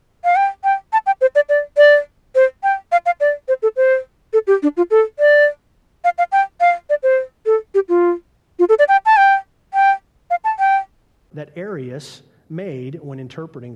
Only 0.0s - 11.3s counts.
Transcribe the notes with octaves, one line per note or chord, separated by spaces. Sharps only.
F5
G5
G5
A5
G5
C5
D5
D5
D5
C5
G5
F5
F5
D5
C5
A4
C5
A4
G4
D4
F4
A4
D5
F5
F5
G5
F5
D5
C5
A4
G4
F4
F4
A4
D5
G5
A5
G5
G5
F5
A5
G5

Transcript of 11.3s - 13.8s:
that Arius made when interpreting